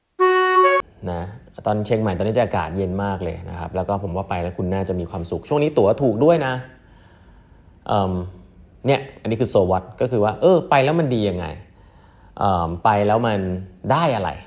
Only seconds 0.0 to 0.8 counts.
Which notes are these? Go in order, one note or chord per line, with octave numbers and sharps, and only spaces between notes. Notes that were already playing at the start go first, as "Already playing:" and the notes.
F#4
C#5